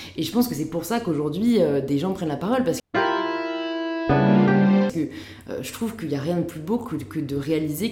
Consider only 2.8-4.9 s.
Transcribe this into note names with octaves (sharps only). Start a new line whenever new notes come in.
E4 F4 G4 A#4
C#3 G3 A#3 B3 D4 F4 B4
G3 G4 C5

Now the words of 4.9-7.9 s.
que euh, je trouve qu'il n'y a rien de plus beau que, que de réaliser